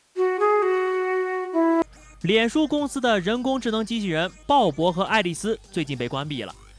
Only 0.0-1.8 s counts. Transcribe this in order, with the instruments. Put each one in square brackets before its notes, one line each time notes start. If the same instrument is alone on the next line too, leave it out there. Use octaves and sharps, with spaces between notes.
[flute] F#4
G#4
F#4
E4